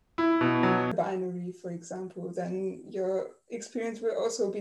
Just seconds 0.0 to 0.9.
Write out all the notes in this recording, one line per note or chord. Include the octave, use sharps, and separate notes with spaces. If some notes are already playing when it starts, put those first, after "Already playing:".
E4
B2
F#3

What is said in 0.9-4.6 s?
binary, for example, then your experience will also be